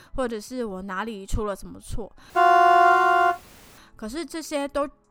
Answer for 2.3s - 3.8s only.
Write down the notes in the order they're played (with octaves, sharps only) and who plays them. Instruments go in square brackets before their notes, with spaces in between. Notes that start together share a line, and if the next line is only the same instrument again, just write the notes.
[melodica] F4 F#4 F5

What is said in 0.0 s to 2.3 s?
或者是我哪里出了什么错。